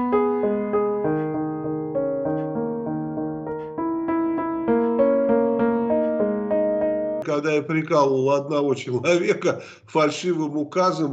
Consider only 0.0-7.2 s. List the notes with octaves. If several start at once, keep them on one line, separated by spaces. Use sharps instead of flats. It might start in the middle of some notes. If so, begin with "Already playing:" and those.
Already playing: B3
G#4
G#3
G#4
D#3
D#3
D#3
C#4
D#3
A#3
D#3
D#3
A#4
E4
E4
E4
A#3
C#4
A#3
A#3
D#4
G#3
D#4
D#4